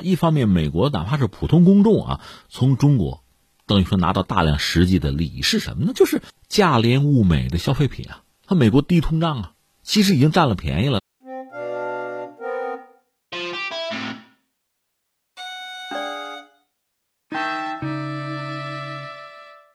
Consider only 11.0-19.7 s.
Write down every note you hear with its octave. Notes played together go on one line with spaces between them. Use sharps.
C4
B2 D4 F5
B3 C4 A#4
F3
G4
E4
A2 C3
F#5
D4 G#4 D5 F5
D#4 E5 G5 A5
C#3 D#4 D5 E5